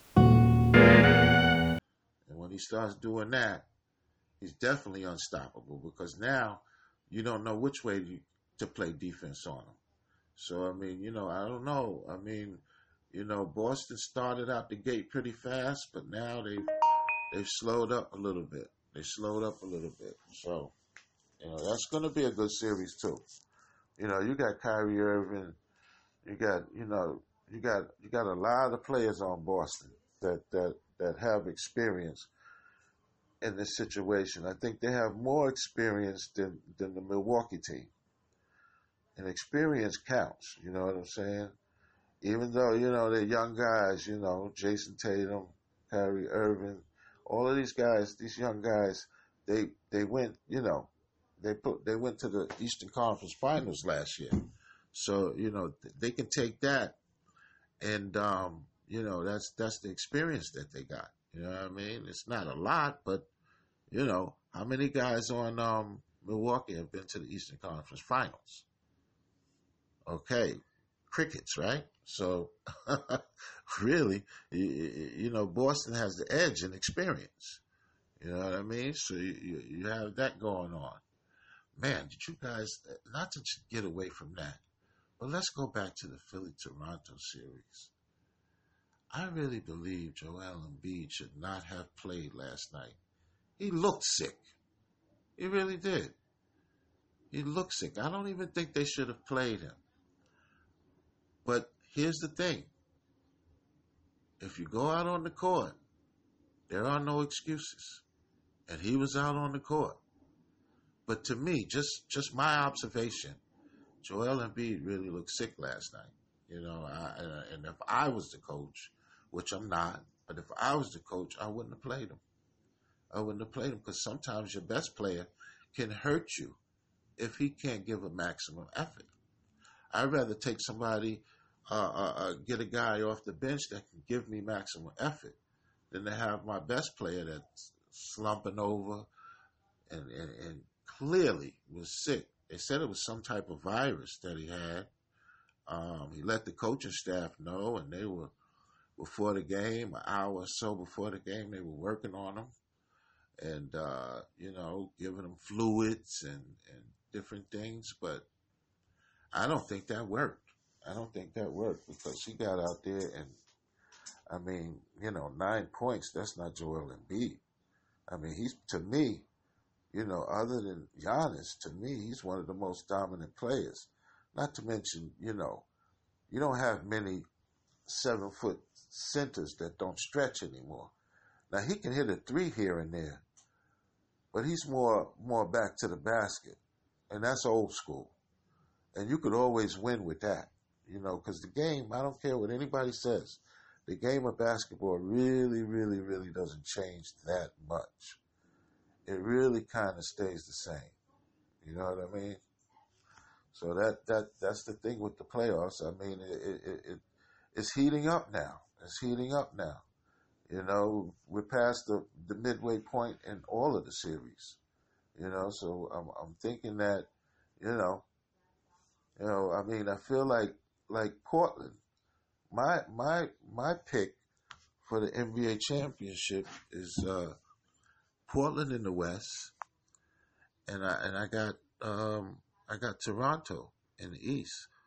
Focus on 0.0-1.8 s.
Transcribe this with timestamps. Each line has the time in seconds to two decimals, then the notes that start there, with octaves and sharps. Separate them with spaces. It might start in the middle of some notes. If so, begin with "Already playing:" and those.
0.16 D#1 F#4
0.74 E2 G#3 A#3 F4
1.04 F#5